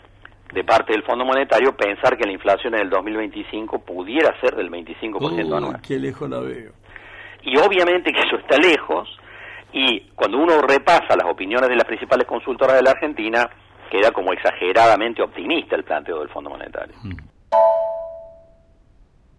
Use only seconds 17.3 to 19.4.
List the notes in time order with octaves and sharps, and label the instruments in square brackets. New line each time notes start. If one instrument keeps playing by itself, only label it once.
[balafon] D5 E5 A5 B5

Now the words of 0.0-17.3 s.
de parte del Fondo Monetario pensar que la inflación en el 2025 pudiera ser del 25% Uy, anual. qué lejos la veo. Y obviamente que eso está lejos y cuando uno repasa las opiniones de las principales consultoras de la Argentina, queda como exageradamente optimista el planteo del Fondo Monetario.